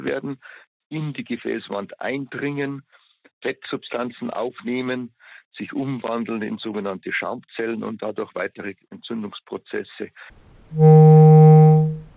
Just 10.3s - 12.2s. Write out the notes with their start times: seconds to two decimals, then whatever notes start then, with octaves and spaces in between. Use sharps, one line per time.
10.74 D#3